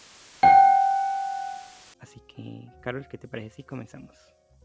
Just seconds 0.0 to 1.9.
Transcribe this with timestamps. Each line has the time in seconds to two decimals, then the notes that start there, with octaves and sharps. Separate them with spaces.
0.43 F#5 G5